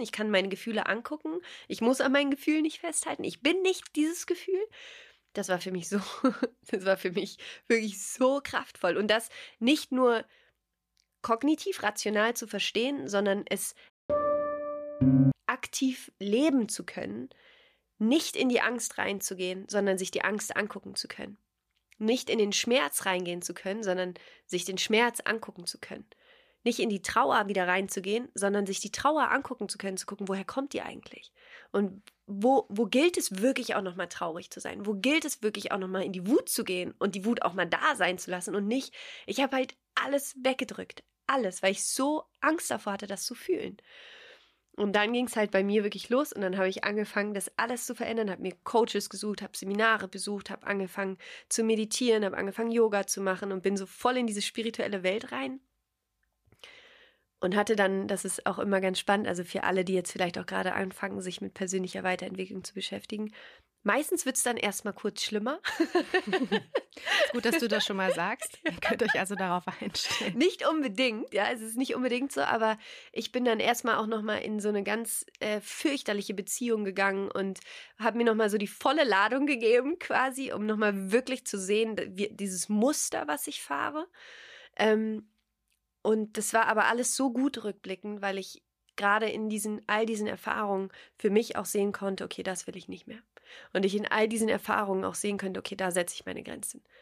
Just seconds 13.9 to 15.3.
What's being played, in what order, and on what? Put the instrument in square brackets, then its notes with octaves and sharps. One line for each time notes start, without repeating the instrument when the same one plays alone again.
[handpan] D5
[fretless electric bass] C#3 [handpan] C4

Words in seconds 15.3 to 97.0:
aktiv leben zu können, nicht in die Angst reinzugehen, sondern sich die Angst angucken zu können nicht in den Schmerz reingehen zu können, sondern sich den Schmerz angucken zu können. Nicht in die Trauer wieder reinzugehen, sondern sich die Trauer angucken zu können, zu gucken, woher kommt die eigentlich? Und wo, wo gilt es wirklich auch nochmal traurig zu sein? Wo gilt es wirklich auch nochmal in die Wut zu gehen und die Wut auch mal da sein zu lassen und nicht, ich habe halt alles weggedrückt. Alles, weil ich so Angst davor hatte, das zu fühlen. Und dann ging es halt bei mir wirklich los und dann habe ich angefangen, das alles zu verändern, habe mir Coaches gesucht, habe Seminare besucht, habe angefangen zu meditieren, habe angefangen Yoga zu machen und bin so voll in diese spirituelle Welt rein. Und hatte dann, das ist auch immer ganz spannend, also für alle, die jetzt vielleicht auch gerade anfangen, sich mit persönlicher Weiterentwicklung zu beschäftigen, Meistens wird's dann erstmal kurz schlimmer. Gut, dass du das schon mal sagst. Ihr könnt euch also darauf einstellen. Nicht unbedingt, ja, es ist nicht unbedingt so, aber ich bin dann erstmal auch nochmal in so eine ganz äh, fürchterliche Beziehung gegangen und habe mir nochmal so die volle Ladung gegeben, quasi, um nochmal wirklich zu sehen, wie, dieses Muster, was ich fahre. Ähm, und das war aber alles so gut rückblickend, weil ich gerade in diesen, all diesen Erfahrungen für mich auch sehen konnte, okay, das will ich nicht mehr. Und ich in all diesen Erfahrungen auch sehen könnte, okay, da setze ich meine Grenzen.